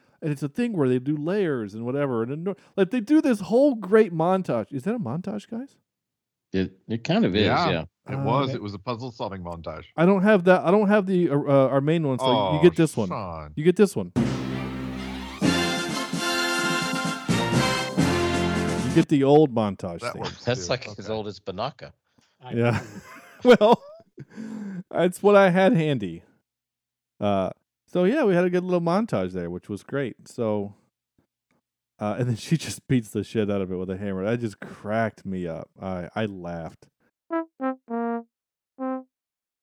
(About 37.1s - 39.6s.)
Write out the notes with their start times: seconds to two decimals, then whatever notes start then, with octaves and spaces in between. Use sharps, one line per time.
37.31 E4
37.61 C4
37.90 A#3
38.80 C4